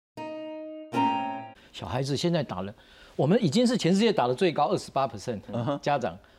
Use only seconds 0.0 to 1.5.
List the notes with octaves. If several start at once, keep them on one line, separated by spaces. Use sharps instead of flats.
D#4
A2 C4 C#4 G#4 G5 A#5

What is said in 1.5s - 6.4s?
小孩子现在打了，我们已经是全世界打的最高二十八 percent，家长